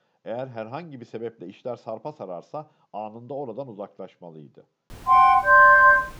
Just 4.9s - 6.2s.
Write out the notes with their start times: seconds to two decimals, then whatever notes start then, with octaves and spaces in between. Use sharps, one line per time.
5.06 F#5 G5 C6
5.43 D5 C6 G6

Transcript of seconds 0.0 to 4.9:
Eğer herhangi bir sebeple işler sarpa sararsa anında oradan uzaklaşmalıydı.